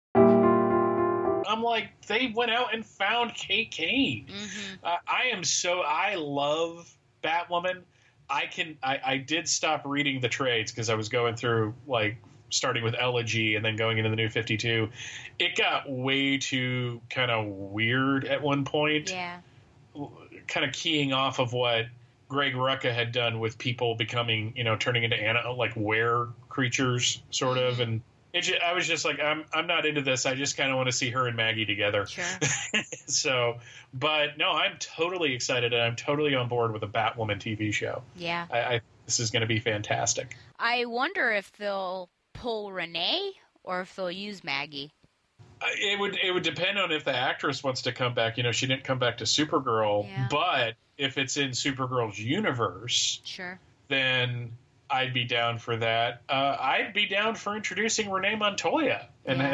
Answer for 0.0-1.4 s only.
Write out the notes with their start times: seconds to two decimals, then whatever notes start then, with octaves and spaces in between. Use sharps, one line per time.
0.15 A#2 G3 E4 G4
0.43 F4
0.70 F4
0.98 F4
1.25 E4 G4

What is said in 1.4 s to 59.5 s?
I'm like, they went out and found Kate Kane. Uh, I am so I love Batwoman. I can I, I did stop reading the trades because I was going through like starting with Elegy and then going into the new 52. It got way too kind of weird at one point Yeah. kind of keying off of what Greg Rucka had done with people becoming, you know, turning into ana- like were creatures, sort of, mm-hmm. and it ju- I was just like, I'm I'm not into this. I just kind of want to see her and Maggie together. Sure. so, but no, I'm totally excited, and I'm totally on board with a Batwoman TV show. Yeah. I, I this is going to be fantastic. I wonder if they'll pull Renee or if they'll use Maggie. It would it would depend on if the actress wants to come back. You know, she didn't come back to Supergirl, Yeah. but if it's in Supergirl's universe, Sure. then I'd be down for that. Uh, I'd be down for introducing Renee Montoya and, Yeah.